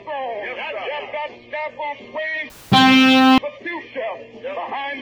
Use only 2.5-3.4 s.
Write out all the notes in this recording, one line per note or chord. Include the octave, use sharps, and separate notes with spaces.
C4